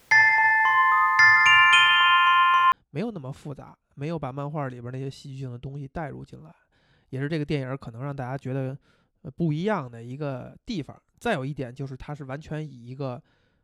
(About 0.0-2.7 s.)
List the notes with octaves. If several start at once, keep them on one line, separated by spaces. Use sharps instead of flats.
A5 A6 C7
A5
C6
D#6
F6 A6 C7
C6 D7 F7
F6 D#7 G7
C6
C6
C6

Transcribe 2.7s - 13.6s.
没有那么复杂，没有把漫画里边那些戏剧性的东西带入进来，也是这个电影可能让大家觉得不一样的一个地方。再有一点就是，它是完全以一个